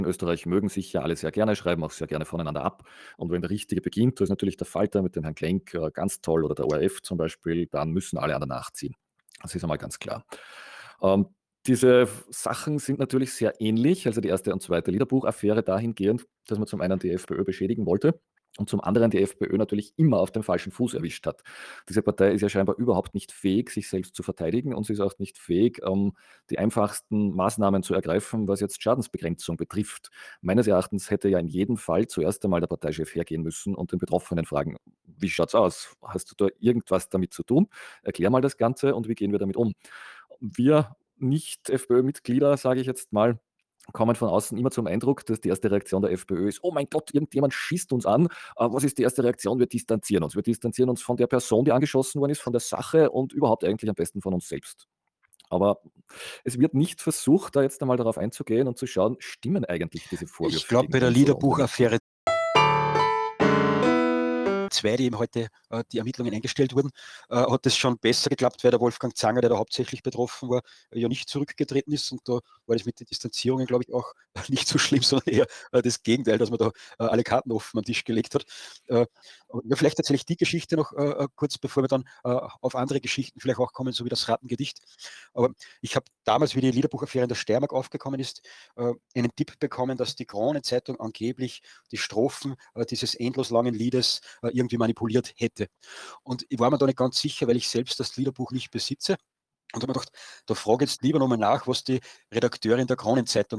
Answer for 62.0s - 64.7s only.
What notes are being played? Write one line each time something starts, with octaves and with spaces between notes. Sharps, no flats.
E5
D1 A4 B5 D6 D7 F7
A4 B5
F#2 D3 G#3
B3 E4
G3